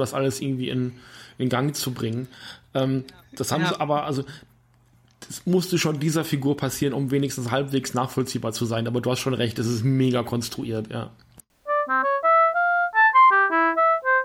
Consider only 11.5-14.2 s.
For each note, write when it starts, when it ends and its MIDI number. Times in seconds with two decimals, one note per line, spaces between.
11.68 11.82 74
11.89 12.01 60
12.03 12.17 73
12.24 12.49 76
12.55 12.86 77
12.95 13.08 81
13.15 13.28 84
13.31 13.46 67
13.51 13.71 64
13.77 13.94 76
14.05 14.19 72